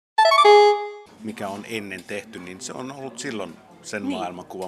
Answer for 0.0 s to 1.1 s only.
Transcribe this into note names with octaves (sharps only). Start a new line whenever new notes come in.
A5
E5
C#6
D6
G#4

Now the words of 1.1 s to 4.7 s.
mikä on ennen tehty, niin se on ollut silloin sen niin. maailmankuva,